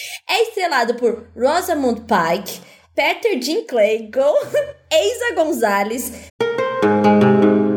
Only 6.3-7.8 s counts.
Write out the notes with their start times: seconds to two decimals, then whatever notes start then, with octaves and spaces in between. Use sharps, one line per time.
6.40 A#4
6.58 C5
6.82 G#2
7.04 G#3
7.21 C3
7.42 G#2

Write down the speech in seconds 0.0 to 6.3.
É estrelado por Rosamund Pike, Peter Dinklage, Eiza Gonzalez,